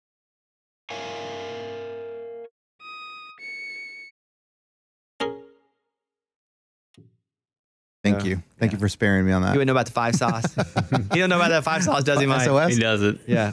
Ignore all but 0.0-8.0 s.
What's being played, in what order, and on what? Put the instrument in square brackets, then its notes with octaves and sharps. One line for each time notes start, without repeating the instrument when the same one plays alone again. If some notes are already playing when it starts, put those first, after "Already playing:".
[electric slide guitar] A#4 C#5 E5 F5 G#5
[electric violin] D#6
C#7
[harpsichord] C#4 G#4 A#4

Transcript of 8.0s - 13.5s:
Thank know. you, thank you for sparing me on that. You wouldn't know about the five sauce. he don't know about that five sauce, does he, Mike? SOS? He does it. Yeah.